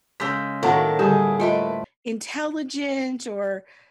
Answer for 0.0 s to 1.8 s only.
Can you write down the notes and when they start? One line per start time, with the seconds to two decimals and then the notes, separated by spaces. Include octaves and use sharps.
0.20 C#3 G#3 E6 G6 B6
0.63 A2 D#3 F#3 A#3 F#4 A5
0.99 D3 G3 E4 G4 G#4
1.40 A3 F4 B4 C5 D#5 G5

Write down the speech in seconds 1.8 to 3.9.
intelligent or